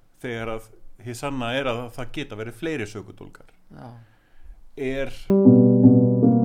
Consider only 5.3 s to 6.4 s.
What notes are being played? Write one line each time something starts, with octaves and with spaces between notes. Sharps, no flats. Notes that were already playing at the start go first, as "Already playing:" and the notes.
Already playing: G3
B2
B2
A#3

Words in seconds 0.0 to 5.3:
þegar að því sanna er að það geta verið fleiri sökudólkar já, er